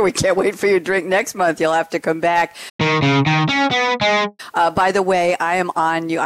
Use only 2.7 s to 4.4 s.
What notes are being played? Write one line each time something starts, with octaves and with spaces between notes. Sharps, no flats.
D#3
C#3
D#3
C#4
B3
G#3